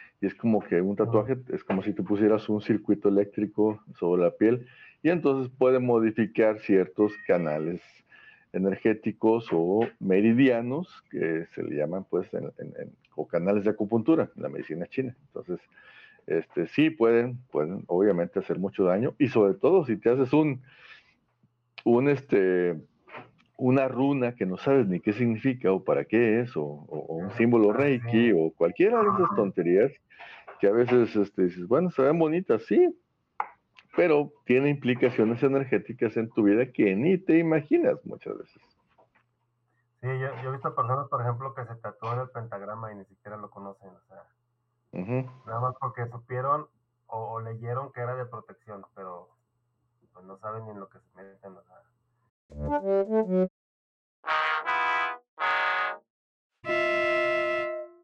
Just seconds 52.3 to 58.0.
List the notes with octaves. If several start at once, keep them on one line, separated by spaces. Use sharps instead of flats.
D2
D4
G3
A3
F#3
C#2 D#3
B3 E4 F4 G#4
A#2 D#3 F#3 G#3
F4 D#5 E5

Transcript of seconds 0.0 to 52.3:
y es como que un tatuaje es como si tú pusieras un circuito eléctrico sobre la piel y entonces puede modificar ciertos canales energéticos o meridianos que se le llaman pues en, o canales de acupuntura en la medicina china. Entonces, este sí pueden, pueden obviamente hacer mucho daño y sobre todo si te haces un un este una runa que no sabes ni qué significa o para qué es, o, un símbolo reiki, o cualquiera de esas tonterías, que a veces este, dices, bueno, se ven bonitas, sí, pero tiene implicaciones energéticas en tu vida que ni te imaginas muchas veces. Sí, yo, he visto personas, por ejemplo, que se tatúan el pentagrama y ni siquiera lo conocen, o sea, nada más porque supieron o, leyeron que era de protección, pero pues no saben ni en lo que se meten, o sea,